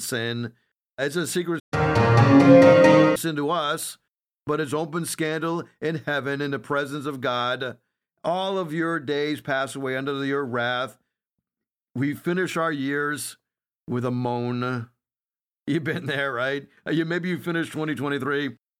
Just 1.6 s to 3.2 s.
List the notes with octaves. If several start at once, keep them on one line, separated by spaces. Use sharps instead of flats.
D#2 D#3
A#2 A#3
C#3 C#4
F3 F4
D#3 D#4
D#3 D#4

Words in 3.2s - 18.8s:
sin to us, but it's open scandal in heaven in the presence of God. All of your days pass away under your wrath. We finish our years with a moan. You've been there, right? Uh, you maybe you finished 2023